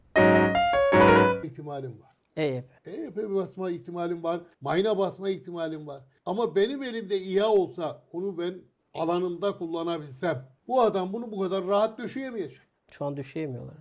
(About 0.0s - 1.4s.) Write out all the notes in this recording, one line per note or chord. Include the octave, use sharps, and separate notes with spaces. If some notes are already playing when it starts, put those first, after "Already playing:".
G#2 F#3 C#4 D#5
D#5
F5
C#5
G#2 F#3 C#4 C#5
B4
A#4
B4